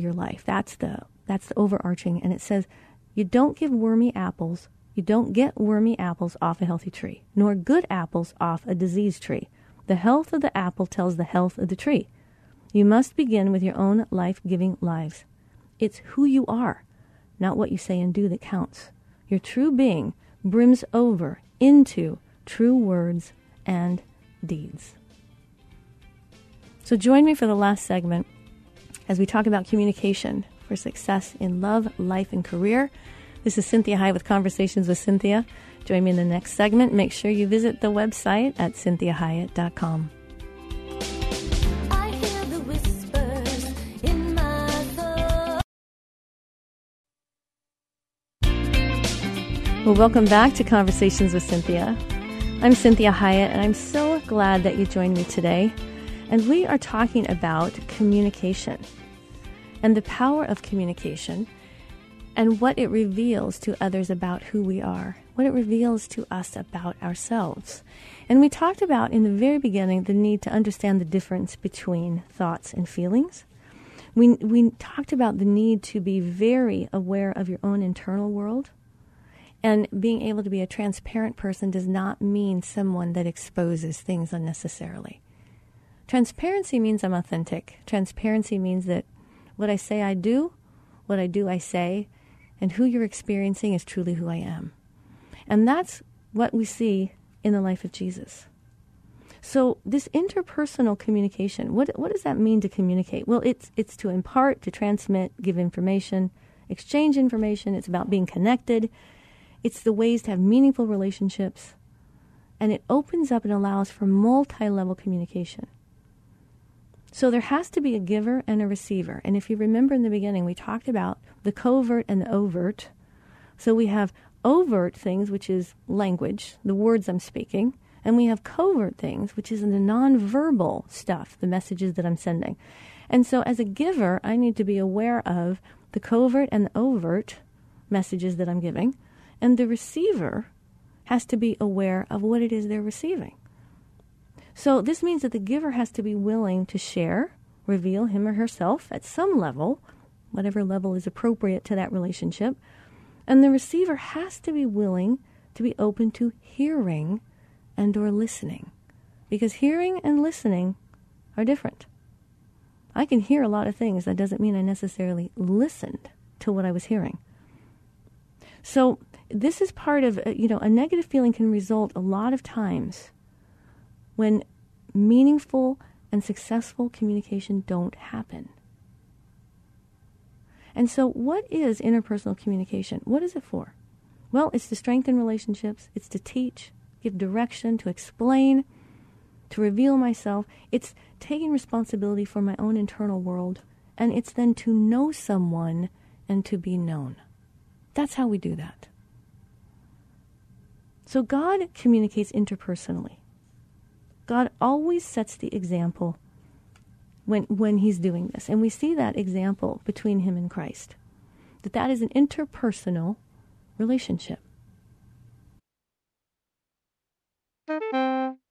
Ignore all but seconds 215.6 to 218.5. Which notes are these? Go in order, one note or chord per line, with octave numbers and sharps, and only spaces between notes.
D#4
A4
C4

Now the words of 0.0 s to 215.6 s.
your life. That's the, that's the overarching. And it says, you don't give wormy apples, you don't get wormy apples off a healthy tree, nor good apples off a diseased tree. The health of the apple tells the health of the tree. You must begin with your own life giving lives. It's who you are, not what you say and do, that counts. Your true being brims over into true words and deeds. So join me for the last segment as we talk about communication for success in love, life, and career. This is Cynthia Hiett with Conversations with Cynthia. Join me in the next segment. Make sure you visit the website at cinthiahiett.com. Well, welcome back to Conversations with Cynthia. I'm Cynthia Hiett, and I'm so glad that you joined me today. And we are talking about communication and the power of communication and what it reveals to others about who we are, what it reveals to us about ourselves. And we talked about in the very beginning the need to understand the difference between thoughts and feelings. We, we talked about the need to be very aware of your own internal world and being able to be a transparent person does not mean someone that exposes things unnecessarily. Transparency means I'm authentic. Transparency means that what I say I do, what I do I say, and who you're experiencing is truly who I am. And that's what we see in the life of Jesus. So this interpersonal communication, what what does that mean to communicate? Well, it's it's to impart, to transmit, give information, exchange information. It's about being connected. It's the ways to have meaningful relationships. And it opens up and allows for multi level communication. So there has to be a giver and a receiver. And if you remember in the beginning, we talked about the covert and the overt. So we have overt things, which is language, the words I'm speaking, and we have covert things, which is the nonverbal stuff, the messages that I'm sending. And so as a giver, I need to be aware of the covert and the overt messages that I'm giving, and the receiver has to be aware of what it is they're receiving. So this means that the giver has to be willing to share, reveal him or herself at some level, whatever level is appropriate to that relationship, and the receiver has to be willing to be open to hearing and or listening. Because hearing and listening are different. I can hear a lot of things. That doesn't mean I necessarily listened to what I was hearing. So this is part of, uh, you know, a negative feeling can result a lot of times when meaningful and successful communication don't happen. And so, what is interpersonal communication? What is it for? Well, it's to strengthen relationships, it's to teach, give direction, to explain, to reveal myself. It's taking responsibility for my own internal world, and it's then to know someone and to be known. That's how we do that. So God communicates interpersonally. God always sets the example when, when he's doing this. And we see that example between him and Christ. That that is an interpersonal relationship.